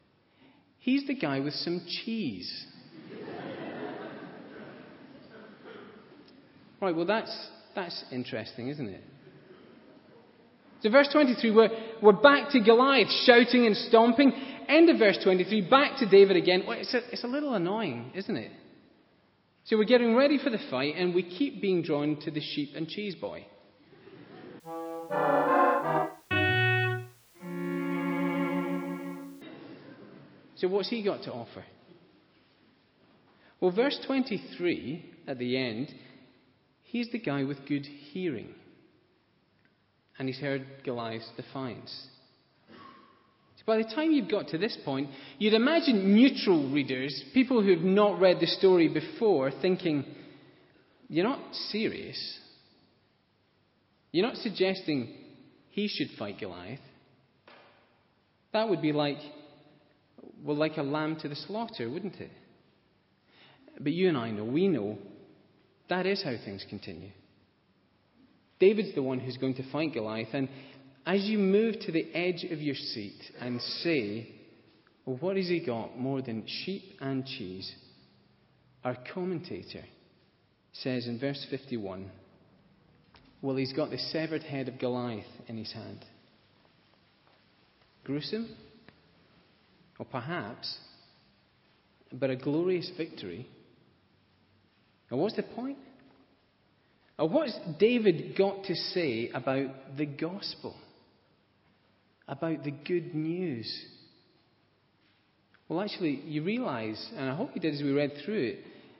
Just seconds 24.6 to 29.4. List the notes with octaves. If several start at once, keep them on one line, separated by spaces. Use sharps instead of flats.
E3
D3 D#3 F#3 C#4 B4 D5
B3 C#4 D4 F4 B4 C5
D#3 B3 D#4 E4 G4
G2 D#4 F#4
A#2
F3 C#4